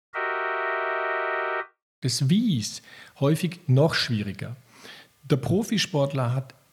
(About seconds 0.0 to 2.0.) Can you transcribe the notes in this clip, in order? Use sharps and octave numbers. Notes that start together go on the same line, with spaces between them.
F#4 G4 A#4 D#5 E5